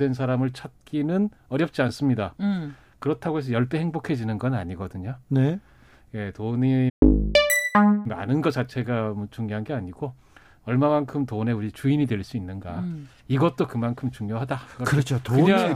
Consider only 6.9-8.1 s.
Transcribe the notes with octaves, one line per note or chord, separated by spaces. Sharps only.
G#1
D5
B6
G#3